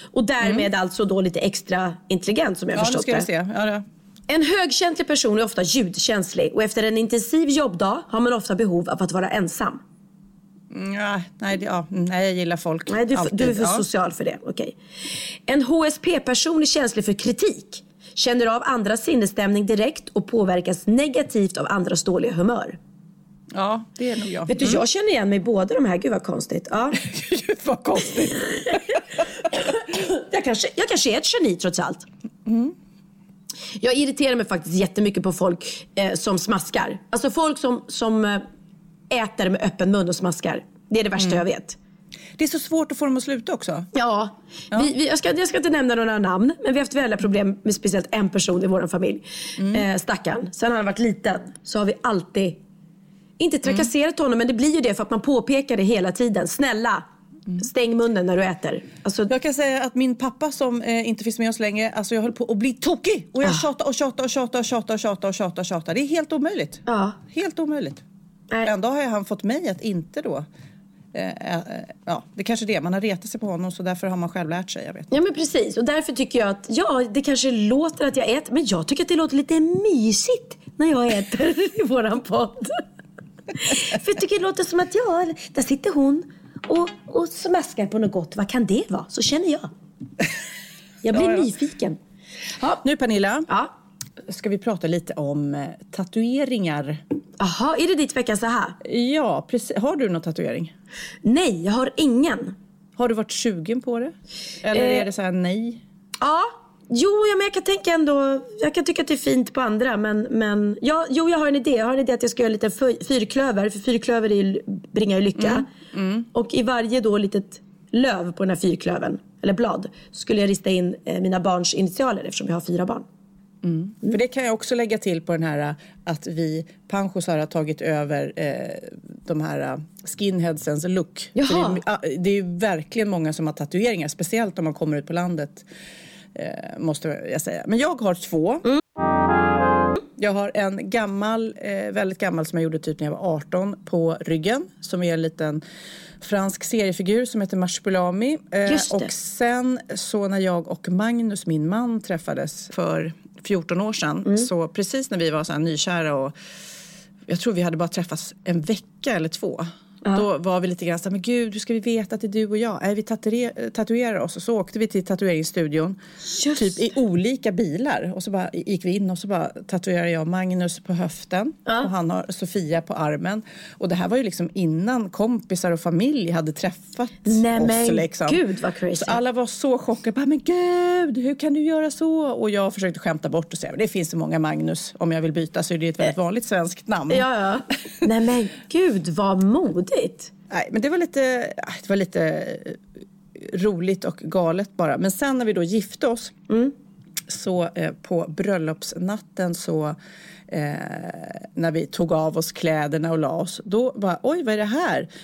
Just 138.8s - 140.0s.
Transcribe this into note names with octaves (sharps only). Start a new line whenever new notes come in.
F2 D3 G3 D#4 G4
F4 G#4
G#4 C5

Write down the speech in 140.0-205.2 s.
Jag har en gammal, eh, väldigt gammal som jag gjorde typ när jag var 18 på ryggen. Som är en liten fransk seriefigur som heter Marsupilami. Eh, och sen så när jag och Magnus, min man, träffades för 14 år sedan. Mm. Så precis när vi var så här nykära och jag tror vi hade bara träffats en vecka eller två. Då var vi lite grann så här, men gud hur ska vi veta att det är du och jag? Nej, vi tatuer- tatuerar oss och så åkte vi till tatueringsstudion. Just. Typ i olika bilar. Och så bara gick vi in och så bara tatuerade jag Magnus på höften. Ja. Och han har Sofia på armen. Och det här var ju liksom innan kompisar och familj hade träffat Nej, oss. men liksom. gud, vad crazy. Så alla var så chockade. Bara, men gud, hur kan du göra så? Och jag försökte skämta bort och säga, det finns så många Magnus. Om jag vill byta så är det ett väldigt vanligt svenskt namn. Ja, ja. Nej men gud vad modigt. Nej, men det var lite, äh, det var lite eh, roligt och galet bara. Men sen när vi då gifte oss så eh, på bröllopsnatten så eh, när vi tog av oss kläderna och la oss. Då bara, oj vad är det här?